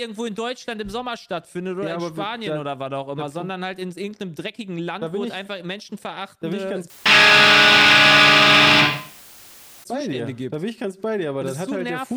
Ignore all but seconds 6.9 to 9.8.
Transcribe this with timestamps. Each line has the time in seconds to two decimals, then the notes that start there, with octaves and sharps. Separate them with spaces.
7.06 D3 G#3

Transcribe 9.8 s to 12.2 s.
bei dir. Zustände gibt. Da bin ich ganz bei dir, aber Das das, ist hat halt nervig.